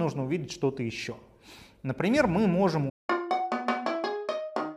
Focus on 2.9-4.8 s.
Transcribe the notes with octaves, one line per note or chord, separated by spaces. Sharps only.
F4
F#5
B3
B3
E4
G#4
D#5
D#3